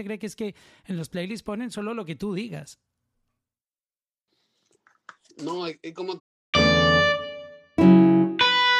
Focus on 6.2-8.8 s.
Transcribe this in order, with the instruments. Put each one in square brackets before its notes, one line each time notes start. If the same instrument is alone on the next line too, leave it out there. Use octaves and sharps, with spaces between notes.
[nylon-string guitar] E2 D3 A3 C#4 [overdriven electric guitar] D5
[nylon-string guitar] C#3 F#3 C#4 E4
[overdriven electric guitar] B4